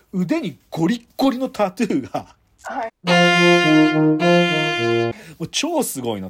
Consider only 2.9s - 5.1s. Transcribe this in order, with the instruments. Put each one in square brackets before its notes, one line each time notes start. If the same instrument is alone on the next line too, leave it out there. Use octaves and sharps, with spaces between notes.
[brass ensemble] F3 [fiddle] F4
[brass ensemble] F3
D#3
D#3
[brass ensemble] F3 [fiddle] F4
[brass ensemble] D#3
A#2